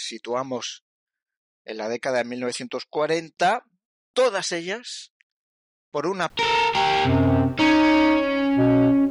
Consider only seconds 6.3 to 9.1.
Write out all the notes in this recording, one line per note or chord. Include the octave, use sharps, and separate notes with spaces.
A4 A#4
G4 A#4
F#2 C3
C#4 D#4
B2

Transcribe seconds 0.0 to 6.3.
situamos en la década de 1940, todas ellas, por una